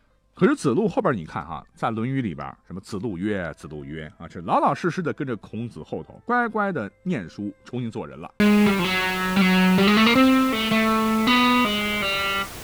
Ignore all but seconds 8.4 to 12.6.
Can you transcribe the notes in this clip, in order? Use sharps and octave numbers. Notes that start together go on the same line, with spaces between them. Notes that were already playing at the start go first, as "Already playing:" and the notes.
Already playing: G#3
G3
F3
F#3
G3
F#3
G3
G#3
A3
A#3
C4
A3
A3
B3
G#3
G3